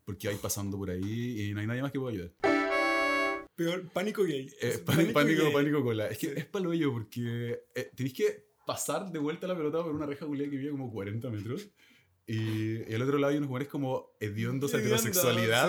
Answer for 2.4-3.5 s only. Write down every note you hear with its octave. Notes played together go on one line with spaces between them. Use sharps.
D4 E4 G4 A4
C#5